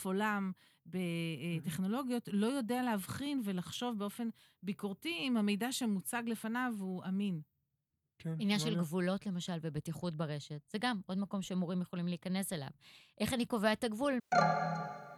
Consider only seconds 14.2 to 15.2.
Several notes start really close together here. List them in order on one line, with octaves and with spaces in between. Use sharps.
F#5 F5 D5 G#5